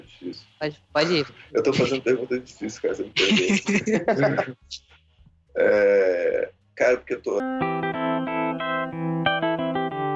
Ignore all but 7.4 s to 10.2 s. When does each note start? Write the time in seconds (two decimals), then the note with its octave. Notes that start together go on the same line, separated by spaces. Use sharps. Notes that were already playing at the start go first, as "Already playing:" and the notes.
Already playing: C4
7.61 E3 G4
7.83 G4
7.94 C4 E4 A4
8.27 E3 E4 A4
8.60 C4 C5 E5
8.93 E3
9.26 E3 D5 G5
9.42 E4 A4
9.59 C4 E4
9.75 G4
9.91 D3 G4